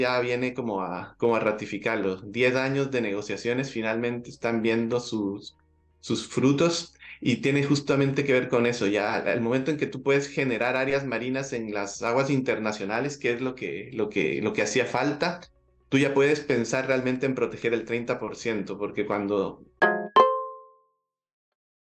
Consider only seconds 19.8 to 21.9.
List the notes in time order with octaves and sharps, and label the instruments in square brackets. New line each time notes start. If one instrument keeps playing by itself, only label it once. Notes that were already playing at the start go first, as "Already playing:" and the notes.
[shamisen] F3 F#3 G#3 [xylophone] G#6
[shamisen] A4 C5 [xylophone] C6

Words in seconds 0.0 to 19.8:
ya viene como a, como a ratificarlo. Diez años de negociaciones finalmente están viendo sus, sus frutos y tiene justamente que ver con eso, ya el momento en que tú puedes generar áreas marinas en las aguas internacionales, que es lo que, lo que, lo que hacía falta, tú ya puedes pensar realmente en proteger el 30%, porque cuando